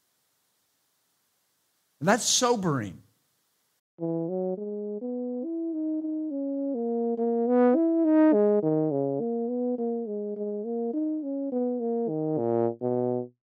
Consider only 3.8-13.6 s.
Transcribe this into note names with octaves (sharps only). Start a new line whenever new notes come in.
E3
F#3
G#3
B3
E4
D#4
D#4
C#4
A#3
A#3
B3
E4
D#4
G#3
D#3
C#3
A#3
B3
A#3
G#3
G#3
A#3
D#4
C#4
B3
A#3
D#3
A#2
B2